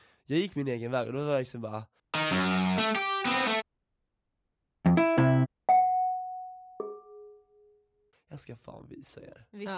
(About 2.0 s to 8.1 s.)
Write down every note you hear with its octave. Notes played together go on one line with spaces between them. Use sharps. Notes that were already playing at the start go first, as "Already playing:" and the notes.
D#3
F#2
A3
G4
B3 C4
A3
F2
E4
C3 E4
F#5
G#4